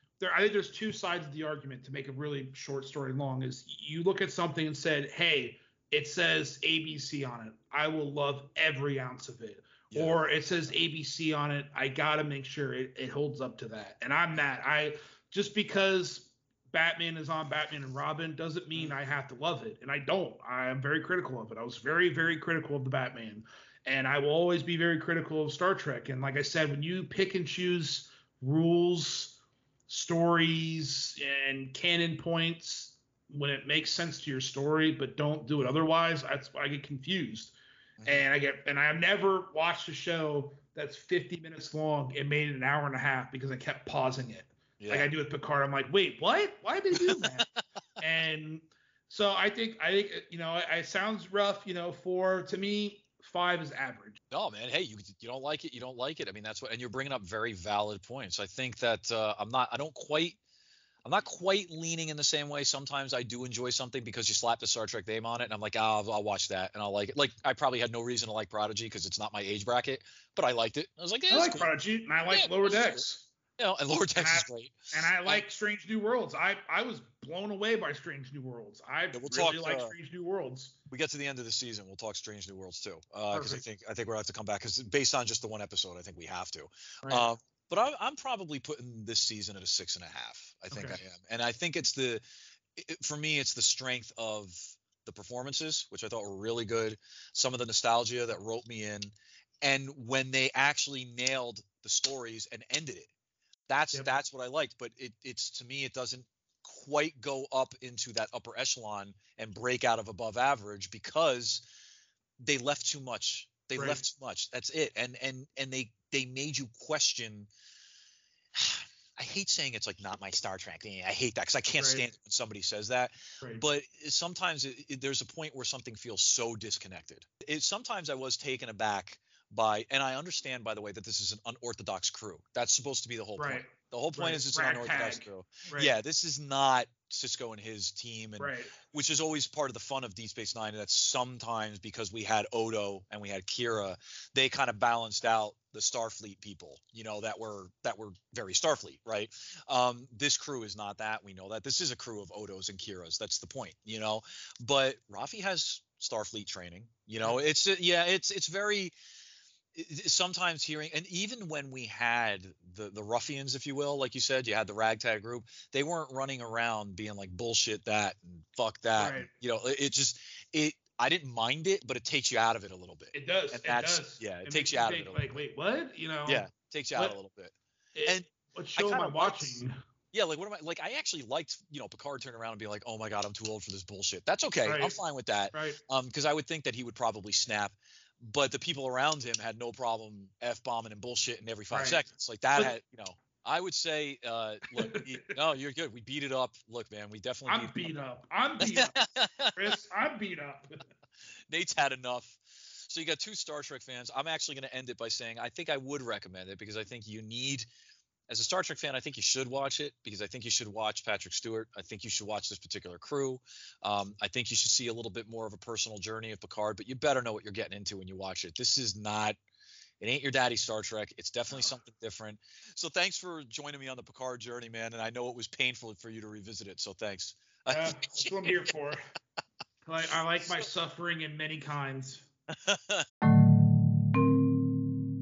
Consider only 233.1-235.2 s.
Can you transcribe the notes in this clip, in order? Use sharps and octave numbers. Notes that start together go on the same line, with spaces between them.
A2 D3 D#3 F#3 A3
C4 A#4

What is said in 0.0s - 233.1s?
There, I think there's two sides of the argument to make a really short story long. Is you look at something and said, hey, it says ABC on it. I will love every ounce of it. Yeah. Or it says ABC on it. I gotta make sure it, it holds up to that. And I'm that. I just because Batman is on Batman and Robin doesn't mean I have to love it. And I don't. I am very critical of it. I was very, very critical of the Batman. And I will always be very critical of Star Trek. And like I said, when you pick and choose rules, stories, and canon points when it makes sense to your story, but don't do it otherwise, that's why I get confused. Mm-hmm. And I get and I've never watched a show that's 50 minutes long and made it an hour and a half because I kept pausing it. Yeah. Like I do with Picard. I'm like, wait, what? Why did they do that? and so I think I think you know it, it sounds rough. You know, for to me, five is average. No, man. Hey, you you don't like it, you don't like it. I mean, that's what, and you're bringing up very valid points. I think that uh, I'm not, I don't quite. I'm not quite leaning in the same way. Sometimes I do enjoy something because you slap the Star Trek name on it, and I'm like, oh, I'll, I'll watch that and I'll like it. Like I probably had no reason to like Prodigy because it's not my age bracket, but I liked it. I was like, yeah, I like cool. Prodigy and I like yeah, Lower Decks. Know, and Lower Decks is great. And I like Strange New Worlds. I I was blown away by Strange New Worlds. I yeah, we'll really talk, like uh, Strange New Worlds. We get to the end of the season, we'll talk Strange New Worlds too, because uh, I think I think we're gonna have to come back because based on just the one episode, I think we have to. Right. Uh, but I'm, I'm probably putting this season at a six and a half. I think okay. I am, and I think it's the it, for me it's the strength of the performances, which I thought were really good. Some of the nostalgia that wrote me in, and when they actually nailed the stories and ended it that's yep. that's what I liked, but it, it's to me it doesn't quite go up into that upper echelon and break out of above average because they left too much. They right. left too much. That's it. And and and they they made you question. I hate saying it's like not my Star Trek. Thing. I hate that because I can't right. stand it when somebody says that. Right. But sometimes it, it, there's a point where something feels so disconnected. It, sometimes I was taken aback by and I understand by the way that this is an unorthodox crew. That's supposed to be the whole right. point. The whole point right. is it's Rag an unorthodox tag. crew. Right. Yeah, this is not Sisko and his team and which is always part of the fun of Deep Space 9 and that sometimes because we had Odo and we had Kira, they kind of balanced out the Starfleet people, you know, that were that were very Starfleet, right? Um, this crew is not that. We know that this is a crew of Odos and Kiras. That's the point, you know. But Raffi has Starfleet training. You know, it's yeah, it's it's very sometimes hearing and even when we had the the ruffians if you will like you said you had the ragtag group they weren't running around being like bullshit that and fuck that right. you know it, it, just it i didn't mind it but it takes you out of it a little bit it does and it does yeah it, it takes you out think, of it like wait what you know yeah takes you what, out a little bit it, and what show am i watching yeah, like what am I like? I actually liked, you know, Picard turning around and being like, "Oh my god, I'm too old for this bullshit." That's okay. Right. I'm fine with that. Right. Um, because I would think that he would probably snap but the people around him had no problem f bombing and bullshitting every five right. seconds. Like that had, you know, I would say, uh, look, we, no, you're good. We beat it up. Look, man, we definitely. I'm beat, beat up. up. I'm beat up. Chris, I'm beat up. Nate's had enough. So you got two Star Trek fans. I'm actually going to end it by saying I think I would recommend it because I think you need as a Star Trek fan, I think you should watch it because I think you should watch Patrick Stewart. I think you should watch this particular crew. Um, I think you should see a little bit more of a personal journey of Picard, but you better know what you're getting into when you watch it. This is not. It ain't your daddy Star Trek. It's definitely something different. So thanks for joining me on the Picard journey, man. And I know it was painful for you to revisit it. So thanks. Uh, that's what I'm here for. I, I like my suffering in many kinds.